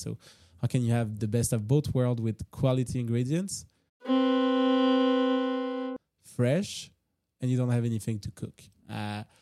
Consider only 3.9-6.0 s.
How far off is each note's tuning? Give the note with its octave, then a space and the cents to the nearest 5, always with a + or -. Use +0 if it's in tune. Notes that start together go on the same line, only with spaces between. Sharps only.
C4 +0 B4 +0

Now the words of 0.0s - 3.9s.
So how can you have the best of both worlds with quality ingredients,